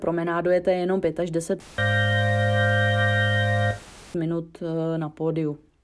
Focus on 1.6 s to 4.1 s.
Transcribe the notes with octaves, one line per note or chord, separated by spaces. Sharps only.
G#2 C5 D5 F5 G6 A#6